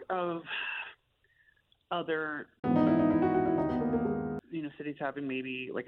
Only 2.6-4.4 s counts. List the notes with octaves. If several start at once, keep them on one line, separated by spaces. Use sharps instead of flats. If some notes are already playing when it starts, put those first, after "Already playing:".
A#1 G#2 E3 B3
D#4
E4
D#4
E4
F#4
F#4
E4
D#2 D#3 D#4
B3
A#3
A#3
G#3